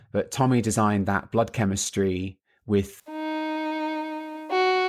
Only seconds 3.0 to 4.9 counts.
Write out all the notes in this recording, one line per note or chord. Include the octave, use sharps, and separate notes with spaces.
D#4
F#4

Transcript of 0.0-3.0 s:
but tommy designed that blood chemistry with